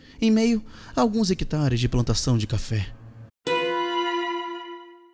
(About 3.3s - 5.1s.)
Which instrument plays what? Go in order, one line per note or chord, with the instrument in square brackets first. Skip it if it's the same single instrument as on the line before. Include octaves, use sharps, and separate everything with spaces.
[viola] F4 B5 [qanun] B4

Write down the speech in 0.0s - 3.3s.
em meio a alguns hectares de plantação de café.